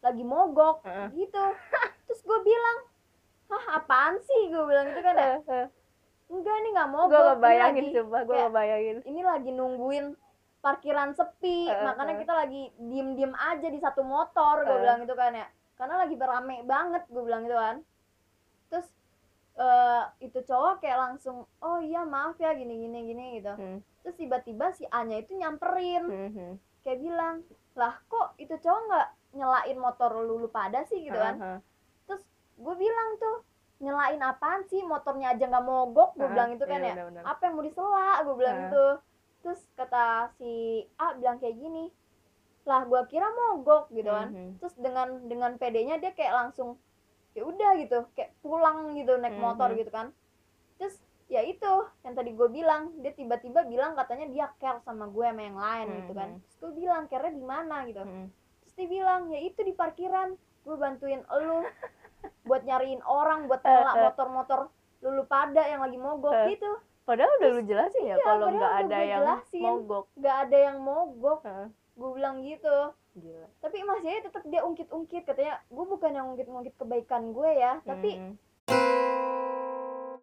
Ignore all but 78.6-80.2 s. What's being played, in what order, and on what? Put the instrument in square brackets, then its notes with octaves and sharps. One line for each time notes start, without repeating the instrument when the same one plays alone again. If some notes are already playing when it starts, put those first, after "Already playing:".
[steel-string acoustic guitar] A#3 C4 B4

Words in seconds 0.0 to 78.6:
lagi mogok Heeh. gitu. Terus gue bilang hah apaan sih? gue bilang gitu kan ya. Enggak ini nggak mogok. Gue lagi- coba, gue ngebayangin. ini lagi nungguin parkiran sepi Heeh, makanya heeh. kita lagi diem diem aja di satu motor gue Heeh. bilang gitu kan ya karena lagi berame banget gue bilang gitu kan terus eh itu cowok kayak langsung oh iya maaf ya gini gini gini gitu Hmm. terus tiba-tiba si A nya itu nyamperin Mhm. kayak bilang lah kok itu cowok nggak nyelain motor lu, lu pada sih gitu kan Aha. terus gue bilang tuh nyelain apaan sih motornya aja nggak mogok gue Ah, bilang gitu kan iya, ya benar-benar. apa yang mau disela gue bilang Ah. gitu terus kata si A bilang kayak gini lah gue kira mogok gitu kan Mhm. terus dengan dengan pedenya dia kayak langsung ya udah gitu kayak pulang gitu naik Mhm. motor gitu kan terus ya itu yang tadi gue bilang dia tiba-tiba bilang katanya dia care sama gue sama yang lain gitu kan Mhm. terus gue bilang care di mana gitu Mhm. terus dia bilang ya itu di parkiran gue bantuin elu buat nyariin orang buat ngelak motor-motor lulu pada yang lagi mogok Eh. gitu Padahal udah lu jelasin ya Iya, kalau nggak ada yang jelasin. mogok. nggak ada yang mogok gue bilang gitu Gila. tapi masih aja tetap dia ungkit-ungkit katanya gue bukan yang ungkit-ungkit kebaikan gue ya tapi